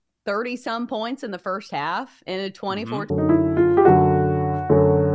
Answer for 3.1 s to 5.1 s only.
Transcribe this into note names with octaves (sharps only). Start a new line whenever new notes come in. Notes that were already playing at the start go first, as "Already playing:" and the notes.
Already playing: F#2 D3 F#3 A3
D#4
E4
F4
G4
F#2 D3 F#3 A3 F#4
F#2 D3 F#3 A3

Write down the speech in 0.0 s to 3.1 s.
30 some points in the first half in a 24 mm-hmm.